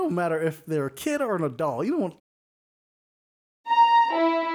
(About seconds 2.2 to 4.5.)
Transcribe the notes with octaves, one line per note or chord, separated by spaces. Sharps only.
A#5
E4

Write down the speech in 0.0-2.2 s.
Don't matter if they're a kid or an adult. You don't want.